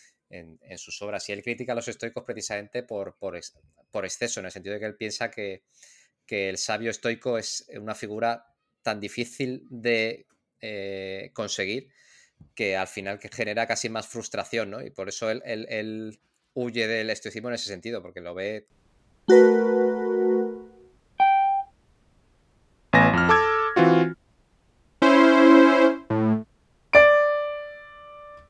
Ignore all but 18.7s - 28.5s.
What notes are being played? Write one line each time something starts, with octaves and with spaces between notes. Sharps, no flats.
A3 F#4 A#4 B4
G5
A1 B3 G#5 A#6
F2 F6
A4 A5 D6 E6 G#6
E3 C4 F4 F#4
C#4 E4 C5
A2
D5 D7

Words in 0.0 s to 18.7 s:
en, sus obras. Y él critica a los estoicos precisamente por, por, exceso, en el sentido de que él piensa que, el sabio estoico es una figura tan difícil de eh, conseguir que al final que genera casi más frustración, ¿no? Y por eso él, él huye del estoicismo en ese sentido, porque lo ve